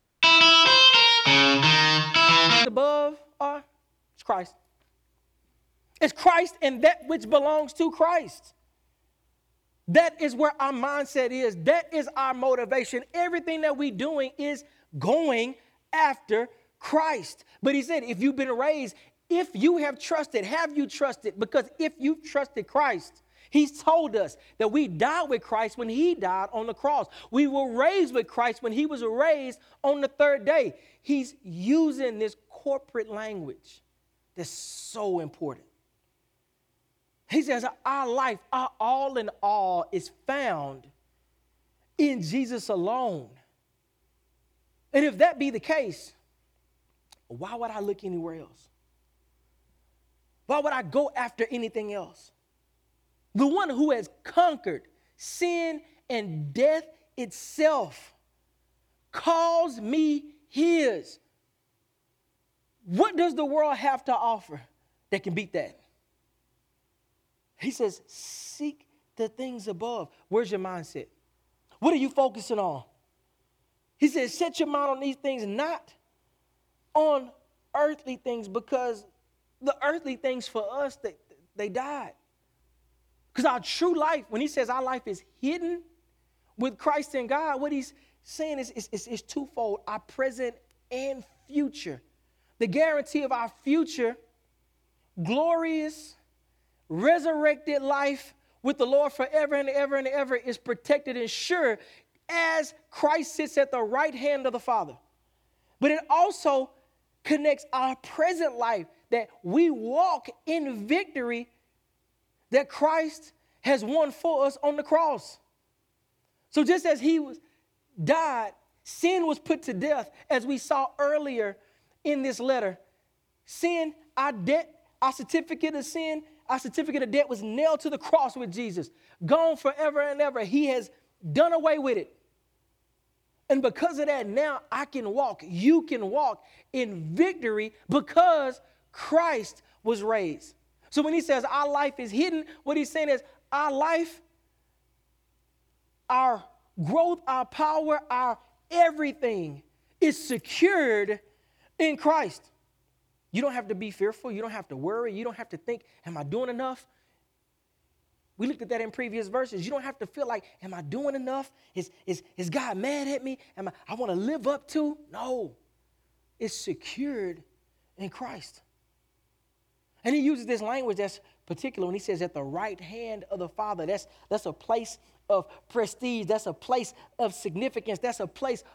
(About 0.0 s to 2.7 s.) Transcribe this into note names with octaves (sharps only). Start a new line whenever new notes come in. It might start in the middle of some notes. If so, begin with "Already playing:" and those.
E4
E4
C5
A#4
C#3
D#3
E4
E3
A#3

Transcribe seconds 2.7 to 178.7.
above are? It's Christ. It's Christ and that which belongs to Christ. That is where our mindset is. That is our motivation. Everything that we're doing is going after Christ. But he said, if you've been raised if you have trusted, have you trusted? Because if you've trusted Christ, He's told us that we died with Christ when He died on the cross. We were raised with Christ when He was raised on the third day. He's using this corporate language that's so important. He says, Our life, our all in all, is found in Jesus alone. And if that be the case, Why would I look anywhere else? Why would I go after anything else? The one who has conquered sin and death itself calls me his. What does the world have to offer that can beat that? He says, Seek the things above. Where's your mindset? What are you focusing on? He says, Set your mind on these things, not on earthly things, because the earthly things for us, they, they died. Because our true life, when he says our life is hidden with Christ in God, what he's saying is, is, is, is twofold our present and future. The guarantee of our future, glorious, resurrected life with the Lord forever and ever and ever is protected and sure as Christ sits at the right hand of the Father. But it also connects our present life that we walk in victory that Christ has won for us on the cross. So just as he was died, sin was put to death, as we saw earlier in this letter. Sin, our debt, our certificate of sin, our certificate of debt was nailed to the cross with Jesus, gone forever and ever. He has done away with it. And because of that, now I can walk, you can walk in victory because Christ was raised. So when he says our life is hidden, what he's saying is our life, our growth, our power, our everything is secured in Christ. You don't have to be fearful. You don't have to worry. You don't have to think, am I doing enough? We looked at that in previous verses. You don't have to feel like, am I doing enough? Is, is, is God mad at me? Am I, I want to live up to? No. It's secured in Christ. And he uses this language that's particular when he says at the right hand of the Father. That's, that's a place of prestige. That's a place of significance. That's a place